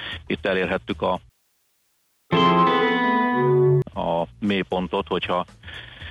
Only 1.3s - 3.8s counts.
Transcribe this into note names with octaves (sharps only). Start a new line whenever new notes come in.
F3 C4 E4 G#4 A4 C6
B3 B4
A3
C#3 F#4